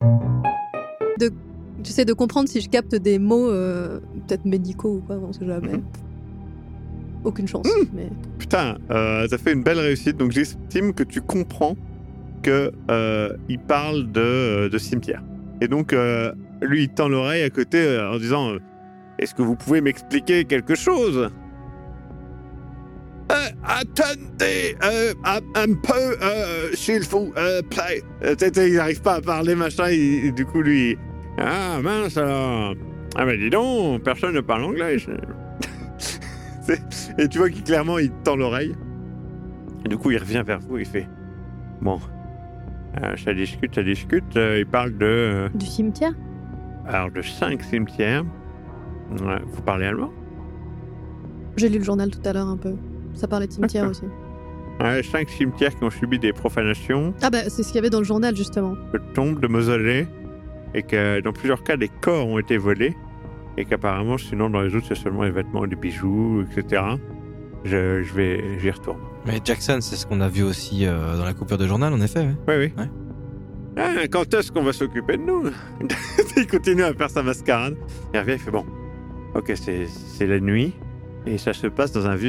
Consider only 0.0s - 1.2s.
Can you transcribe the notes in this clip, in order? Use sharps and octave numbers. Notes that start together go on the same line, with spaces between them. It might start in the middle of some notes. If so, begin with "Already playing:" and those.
A#2
B1
G#5
D#5
A4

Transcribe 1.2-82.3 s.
de, j'essaie de comprendre si je capte des mots, euh, peut-être médicaux ou quoi, on sait jamais. Mhm. Aucune chance, mais Putain, euh, ça fait une belle réussite. Donc j'estime que tu comprends que euh, parle de, de cimetière. Et donc euh, lui, il tend l'oreille à côté euh, en disant euh, Est-ce que vous pouvez m'expliquer quelque chose? Euh, Attendez euh, un, un peu, euh, s'il vous plaît. Sais, il n'arrive pas à parler, machin. du coup, lui, ah mince alors. Ah mais dis donc, personne ne parle anglais. et tu vois qu'il clairement il tend l'oreille. Du coup il revient vers vous il fait Bon, euh, ça discute, ça discute. euh, il parle de, euh, du cimetière? alors de cinq cimetières. Vous parlez allemand? J'ai lu le journal tout à l'heure un peu. Ça parlait de cimetière aussi. ouais, Cinq cimetières qui ont subi des profanations, Ah bah, c'est ce qu'il y avait dans le journal, justement. de tombes, de mausolées, et que dans plusieurs cas des corps ont été volés, et qu'apparemment sinon dans les autres c'est seulement des vêtements, des bijoux, etc. Je, je vais, j'y retourne. Mais Jackson, c'est ce qu'on a vu aussi euh, dans la coupure de journal, en effet. ouais. Oui, oui. Ouais. Ah, quand est-ce qu'on va s'occuper de nous? Il continue à faire sa mascarade. Il revient, il fait bon. Ok, c'est c'est la nuit et ça se passe dans un vieux